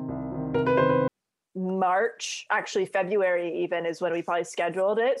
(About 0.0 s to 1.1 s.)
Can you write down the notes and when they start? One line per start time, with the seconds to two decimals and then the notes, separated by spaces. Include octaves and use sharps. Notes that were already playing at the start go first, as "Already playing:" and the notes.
Already playing: C3 D#3
0.08 C2
0.31 C3 D#3
0.54 C2 A#4
0.66 B4
0.77 C3 D#3 C5
0.89 B4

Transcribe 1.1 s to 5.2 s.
March, actually February even is when we probably scheduled it.